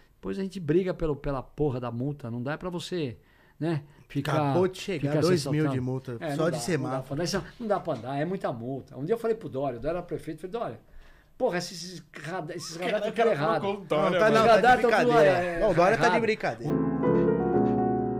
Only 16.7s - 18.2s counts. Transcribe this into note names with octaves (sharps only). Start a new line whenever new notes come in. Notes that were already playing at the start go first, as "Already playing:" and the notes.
Already playing: D2 C#3 E3 A3 C4 C5
C#2 C#3 F3 A3 B4
B4
A#4
F#4
C#2 B2 G#3 C#4 F#4
F#4